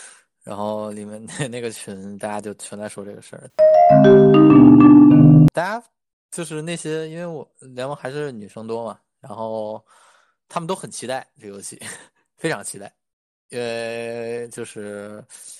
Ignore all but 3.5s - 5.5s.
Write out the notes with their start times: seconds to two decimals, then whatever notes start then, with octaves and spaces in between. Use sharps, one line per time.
3.59 D#5
3.74 F5
3.89 D3 G#3 C4 D#5
4.04 G4
4.34 D#4
4.50 B2 B3 D4
4.80 D4
5.10 C3 D#3 B3